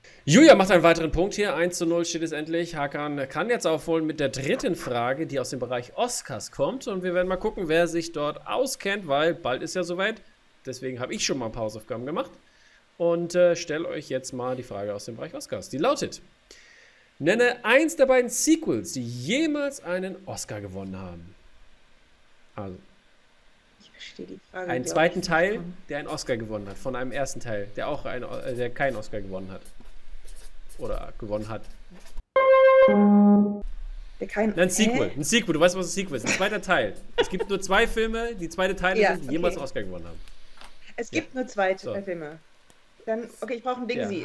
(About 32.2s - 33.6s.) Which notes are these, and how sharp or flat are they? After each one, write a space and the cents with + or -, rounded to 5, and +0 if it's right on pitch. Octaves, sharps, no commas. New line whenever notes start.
C5 +20
G#3 -25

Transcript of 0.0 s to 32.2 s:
Julia macht einen weiteren Punkt hier. 1 zu 0 steht es endlich. Hakan kann jetzt aufholen mit der dritten Frage, die aus dem Bereich Oscars kommt. Und wir werden mal gucken, wer sich dort auskennt, weil bald ist ja soweit. Deswegen habe ich schon mal ein paar Hausaufgaben gemacht. Und äh, stelle euch jetzt mal die Frage aus dem Bereich Oscars. Die lautet: Nenne eins der beiden Sequels, die jemals einen Oscar gewonnen haben. Also, Ich verstehe die Frage. einen zweiten Teil, nicht. der einen Oscar gewonnen hat, von einem ersten Teil, der auch ein, äh, der keinen Oscar gewonnen hat. Oder gewonnen hat.